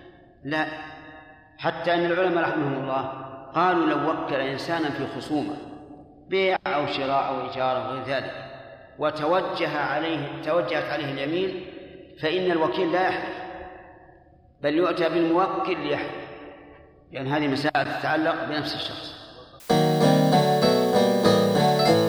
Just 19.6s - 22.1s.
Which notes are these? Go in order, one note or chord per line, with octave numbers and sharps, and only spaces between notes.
D#3 F#3 A#3
C3 D#3 G3 A#3
D3 F#3 A3
B2 F#3 A3 E5
B2 G3 A#3
A2 E3 G3 A#3 D#5
D3 F#3 A3
E5
A2 E3 A3 F5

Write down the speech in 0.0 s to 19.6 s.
لا. حتى أن العلماء رحمهم الله قالوا لو وكل إنسانا في خصومة بيع أو شراء أو إيجار أو غير ذلك وتوجه عليه توجهت عليه اليمين فإن الوكيل لا يحلف بل يؤتى بالموكل ليحلف. لأن هذه مسائل تتعلق بنفس الشخص.